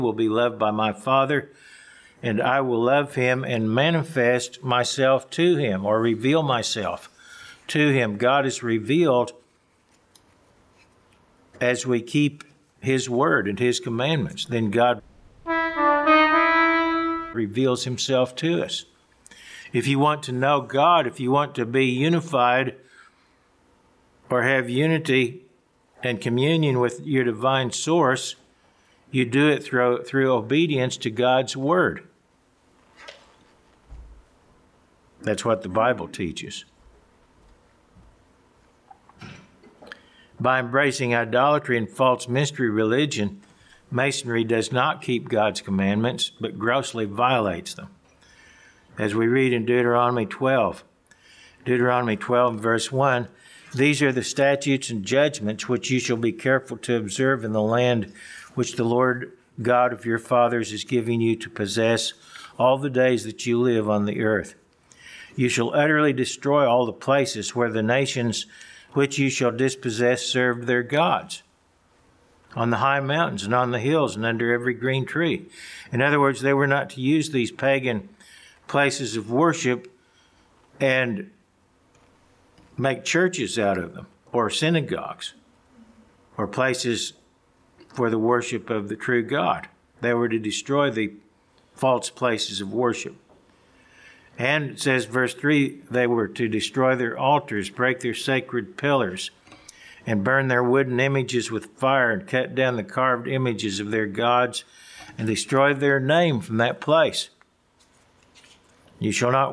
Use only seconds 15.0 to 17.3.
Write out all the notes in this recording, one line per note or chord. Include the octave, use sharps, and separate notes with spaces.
E4
D4
D#4
E4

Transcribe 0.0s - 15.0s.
will be loved by my Father, and I will love him and manifest myself to him, or reveal myself to him. God is revealed as we keep his word and his commandments. Then God